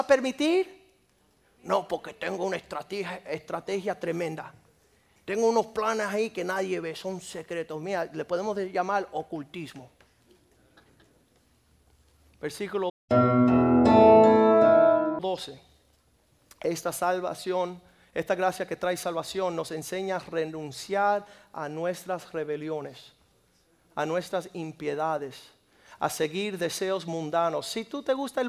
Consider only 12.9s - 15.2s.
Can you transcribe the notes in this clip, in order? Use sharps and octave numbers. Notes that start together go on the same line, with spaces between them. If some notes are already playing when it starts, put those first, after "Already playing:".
B2
E2
A3
E4
D#3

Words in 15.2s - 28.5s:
12. Esta salvación, esta gracia que trae salvación nos enseña a renunciar a nuestras rebeliones, a nuestras impiedades, a seguir deseos mundanos. Si tú te gusta el